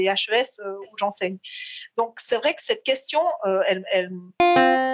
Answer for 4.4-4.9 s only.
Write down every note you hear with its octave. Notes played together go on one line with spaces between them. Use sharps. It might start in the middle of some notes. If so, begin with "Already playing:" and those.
Already playing: F4
C4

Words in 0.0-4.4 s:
HES euh, où j'enseigne. Donc c'est vrai que cette question, euh, elle,